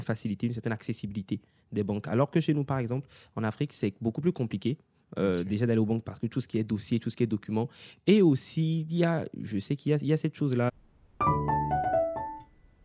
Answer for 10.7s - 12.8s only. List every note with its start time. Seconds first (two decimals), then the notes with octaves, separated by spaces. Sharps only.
11.21 D6
11.26 D2 D3 B5
11.48 A5
11.71 F#5
11.84 F#5
11.93 E5
12.16 A5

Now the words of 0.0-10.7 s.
facilité, une certaine accessibilité des banques. Alors que chez nous, par exemple, en Afrique, c'est beaucoup plus compliqué. euh. Déjà d'aller aux banques parce que tout ce qui est dossier, tout ce qui est document. Et aussi, il y a, je sais qu'il y a, il y a cette chose-là.